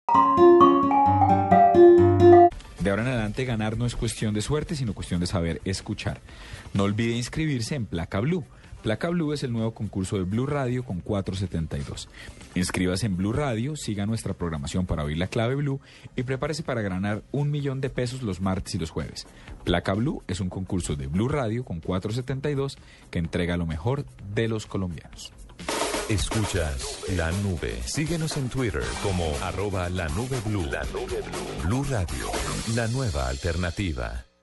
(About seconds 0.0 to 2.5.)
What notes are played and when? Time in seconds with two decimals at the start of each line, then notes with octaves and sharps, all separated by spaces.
0.09 A#5
0.14 C#4 C6
0.37 F4
0.60 C#4 C#6
0.83 C#4
0.91 G#5
1.06 G2
1.21 G5
1.29 G3
1.51 G3 F5
1.74 F4
1.98 G2
2.20 F4
2.32 F5